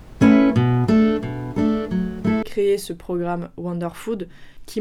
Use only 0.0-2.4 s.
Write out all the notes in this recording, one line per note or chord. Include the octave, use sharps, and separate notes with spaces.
A3 C#4 E4 B4
B2
A3 D4 A4
B2
A3 D4 A4
F#3
A3 E4 A4